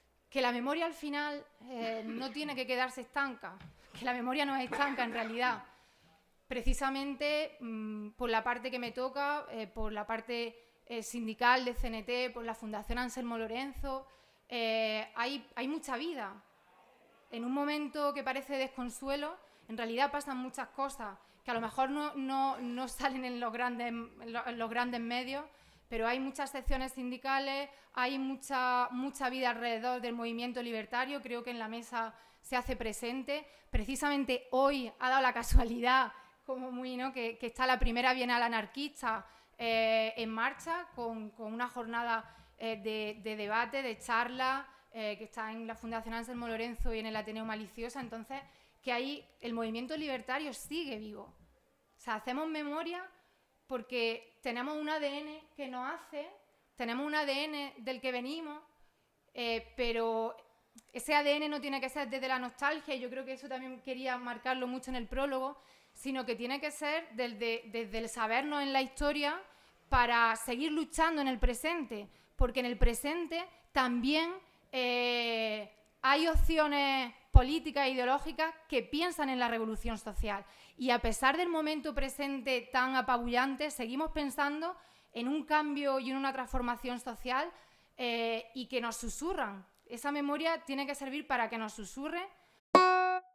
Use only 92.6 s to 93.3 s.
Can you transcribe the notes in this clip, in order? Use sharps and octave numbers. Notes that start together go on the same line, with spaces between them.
F#4